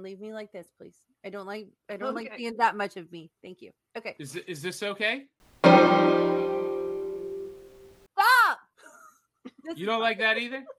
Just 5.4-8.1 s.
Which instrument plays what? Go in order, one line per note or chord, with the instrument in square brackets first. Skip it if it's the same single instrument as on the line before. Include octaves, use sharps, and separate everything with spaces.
[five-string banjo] F3 G3 D#4 C5